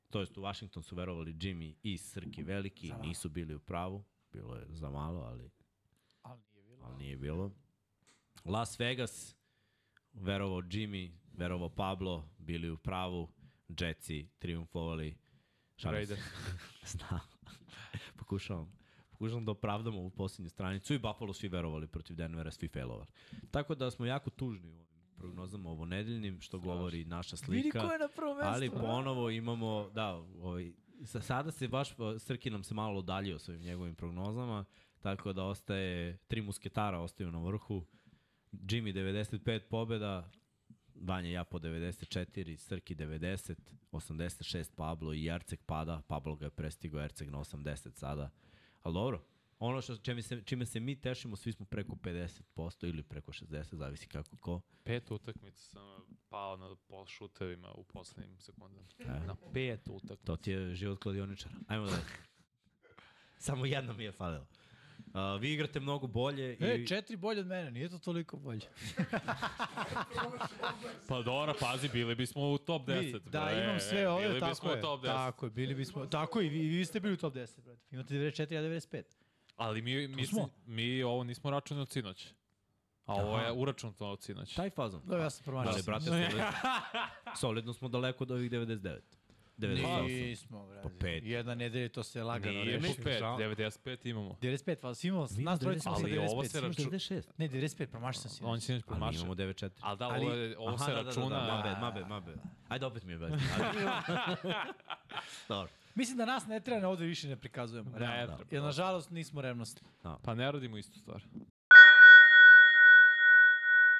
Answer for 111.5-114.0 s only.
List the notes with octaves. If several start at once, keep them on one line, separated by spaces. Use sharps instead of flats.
F#6 A#6